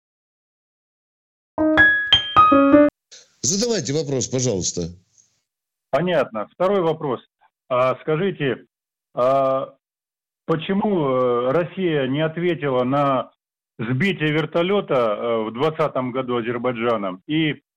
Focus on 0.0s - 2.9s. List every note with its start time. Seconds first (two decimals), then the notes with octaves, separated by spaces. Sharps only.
1.58 D#4
1.77 G#6
2.13 G7
2.37 D#6
2.52 C#4
2.72 D4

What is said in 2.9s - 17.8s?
Задавайте вопрос, пожалуйста. Понятно. Второй вопрос. А, скажите, а почему э, Россия не ответила на сбитие вертолета э, в 2020 году Азербайджаном и